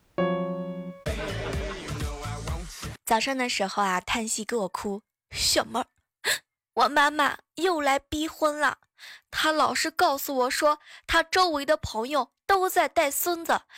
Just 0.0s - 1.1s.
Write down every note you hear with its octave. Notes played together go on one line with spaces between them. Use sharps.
F3 F#3 C4 C#5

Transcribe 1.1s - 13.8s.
早上的时候啊，叹息给我哭，小妹，我妈妈又来逼婚了。她老是告诉我说，她周围的朋友都在带孙子，